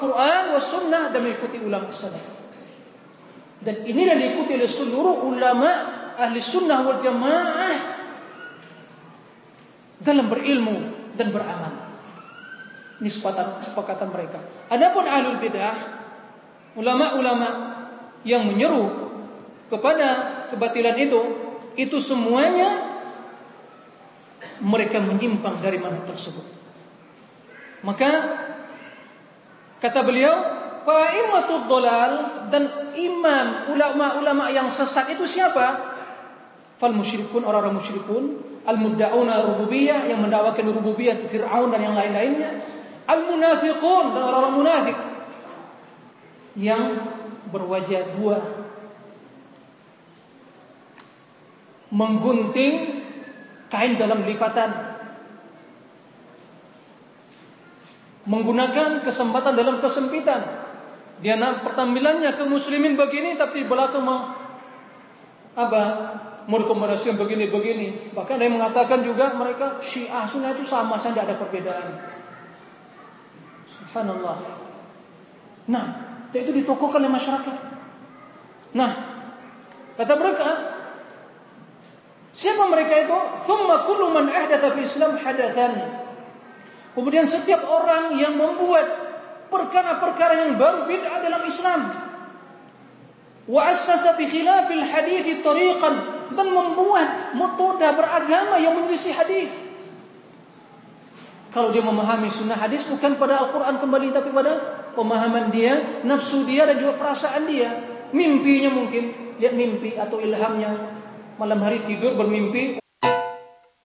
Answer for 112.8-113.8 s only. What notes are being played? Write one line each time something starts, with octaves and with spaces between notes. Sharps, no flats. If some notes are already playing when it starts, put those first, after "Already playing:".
B4 F5 A5 B5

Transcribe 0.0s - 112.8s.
Quran was sunnah dan mengikuti ulama salaf dan ini yang diikuti oleh seluruh ulama ahli sunnah wal jamaah dalam berilmu dan beramal. Ini sepakatan, mereka. Adapun ahlul bidah, ulama-ulama yang menyeru kepada kebatilan itu, itu semuanya mereka menyimpang dari mana tersebut. Maka kata beliau, Fa'immatud dolal dan imam ulama-ulama yang sesat itu siapa? Fal musyrikun orang-orang musyrikun, al mudda'una rububiyah yang mendakwakan rububiyah Fir'aun dan yang lain-lainnya, al munafiqun dan orang-orang munafik yang berwajah dua. Menggunting kain dalam lipatan. Menggunakan kesempatan dalam kesempitan dia pertampilannya ke muslimin begini tapi belakang mau apa merekomendasikan begini-begini. Bahkan dia mengatakan juga mereka Syiah Sunnah itu sama saja tidak ada perbedaan. Subhanallah. Nah, itu ditokohkan oleh masyarakat. Nah, kata mereka, siapa mereka itu? Thumma kullu man ahdatha fi Islam hadathan. Kemudian setiap orang yang membuat perkara-perkara yang baru bid'ah dalam Islam. Wa assasa bi khilafil tariqan dan membuat metode beragama yang menyelisih hadis. Kalau dia memahami sunnah hadis bukan pada Al-Quran kembali tapi pada pemahaman dia, nafsu dia dan juga perasaan dia, mimpinya mungkin lihat mimpi atau ilhamnya malam hari tidur bermimpi,